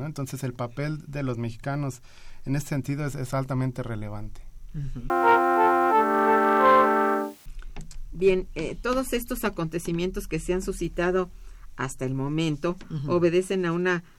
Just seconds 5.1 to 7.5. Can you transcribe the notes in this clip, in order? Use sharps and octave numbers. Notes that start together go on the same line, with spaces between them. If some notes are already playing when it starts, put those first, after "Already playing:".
Already playing: C4 F4
A#4
A4
A3 D4 G4 A4
A4
C5